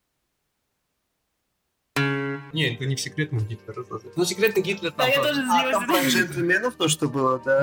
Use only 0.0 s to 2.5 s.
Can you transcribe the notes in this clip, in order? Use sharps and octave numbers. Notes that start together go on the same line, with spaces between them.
C#3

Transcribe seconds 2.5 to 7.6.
Не, это не в секретный Гитлер. Ну, секретный Гитлер там Да, я тоже А, там про джентльменов то, что было, да?